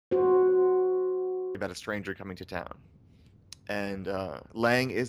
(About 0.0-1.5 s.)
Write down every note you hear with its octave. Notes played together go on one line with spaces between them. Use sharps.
F#4 C5